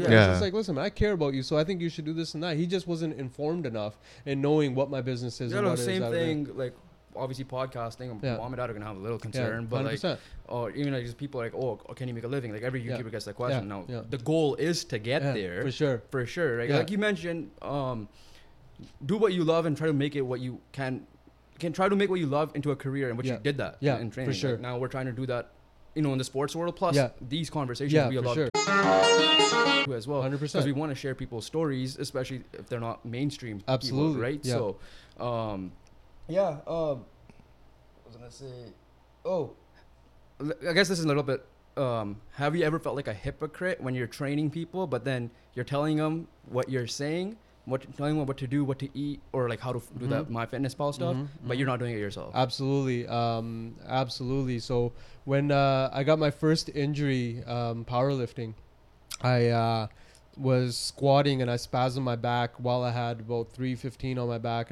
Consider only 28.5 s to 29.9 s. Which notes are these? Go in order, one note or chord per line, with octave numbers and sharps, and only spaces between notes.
G#4
G3
F#2
A#4
D#4
G#4
A#3
C#4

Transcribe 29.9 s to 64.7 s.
to as well. 100% because we want to share people's stories, especially if they're not mainstream. people, Absolutely, right? yeah. So, um, yeah. Um, I was gonna say, oh, i guess this is a little bit. Um, have you ever felt like a hypocrite when you're training people, but then you're telling them what you're saying, what telling them what to do, what to eat, or like how to f- do that Mhm. MyFitnessPal stuff, Mhm, but you're mhm. not doing it yourself. Absolutely, um, absolutely. So when uh, I got my first injury, um, powerlifting, I uh, was squatting and I spasmed my back while I had about 315 on my back.